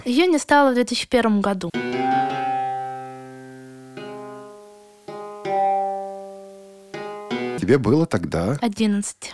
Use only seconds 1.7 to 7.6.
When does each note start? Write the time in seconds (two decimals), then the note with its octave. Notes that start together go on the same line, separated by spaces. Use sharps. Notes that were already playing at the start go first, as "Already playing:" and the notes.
1.74 B2 B3
1.92 C3 C4
2.11 C#3 C#4
2.30 C3 C4
3.97 G#3
5.08 G#3
5.45 G3
6.94 G#3
7.31 B2 B3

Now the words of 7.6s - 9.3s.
Тебе было тогда... 11.